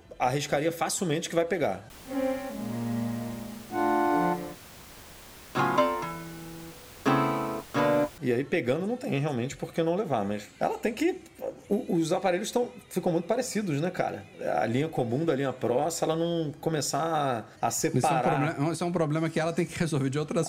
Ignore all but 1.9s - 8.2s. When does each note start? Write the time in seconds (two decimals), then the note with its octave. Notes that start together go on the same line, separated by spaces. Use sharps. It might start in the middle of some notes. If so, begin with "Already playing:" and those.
2.08 C4 C#4
2.54 A#2 G#3
3.72 A2 D4 F4 F#5
4.11 D3 F3
5.55 A2 C#3 F#3 B3 F4 G#5
5.77 C4 F4 A4 D5 A#5
6.02 E3
7.06 C#3 A3 B3 C4 E4
7.74 B2 D3 A#3 D4 B4